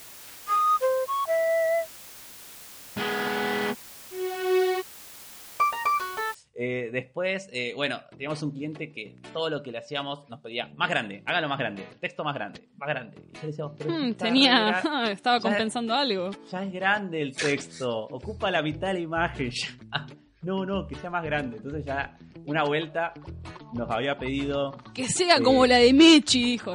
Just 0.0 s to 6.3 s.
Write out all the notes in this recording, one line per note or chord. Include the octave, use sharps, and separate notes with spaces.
D#6
C5
C#6
E5
G#3 B3
F#4
D6
A#5
D6
F#4
A4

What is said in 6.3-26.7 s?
Eh, después, eh, bueno, teníamos un cliente que todo lo que le hacíamos nos pedía más grande, hágalo más grande, texto más grande, más grande. Y yo le decíamos, pero Hmm, tenía. gra- Estaba compensando algo. ya es grande el texto, ocupa la mitad de la imagen. ya. No, no, que sea más grande. Entonces ya una vuelta nos había pedido, Que sea como la de Mechi, dijo.